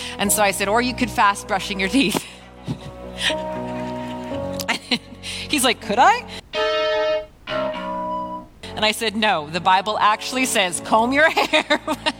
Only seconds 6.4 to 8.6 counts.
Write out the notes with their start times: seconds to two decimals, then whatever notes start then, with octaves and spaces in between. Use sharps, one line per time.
6.55 D#4 A4 D#5
7.49 C2 D#5
7.74 B1 B5